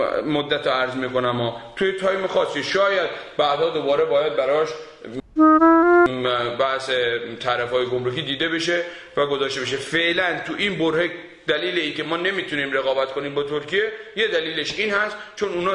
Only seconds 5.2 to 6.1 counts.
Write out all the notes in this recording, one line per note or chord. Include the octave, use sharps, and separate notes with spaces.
D#4
E4
F4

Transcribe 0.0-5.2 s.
مدت عرض می‌کنم ما توی تایم خاصی شاید بعدا دوباره باید براش